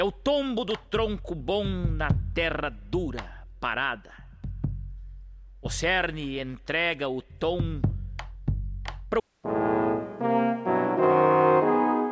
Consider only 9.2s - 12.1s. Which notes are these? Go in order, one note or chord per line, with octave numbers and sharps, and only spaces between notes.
B1 E2 A2 G#3
C3 A#3
G2 B2 F#3 E4
F#2 D#3 F#4 C5
B3 D#4 G#4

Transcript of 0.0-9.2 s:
o tombo do tronco bom na terra dura, parada. O cerne entrega o tom para